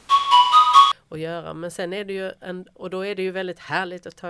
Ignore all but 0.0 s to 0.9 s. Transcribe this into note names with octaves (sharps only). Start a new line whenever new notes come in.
C#6
B5
D#6
C#6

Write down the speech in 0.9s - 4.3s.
att göra. Men sen är det ju en, och då är det ju väldigt härligt att ta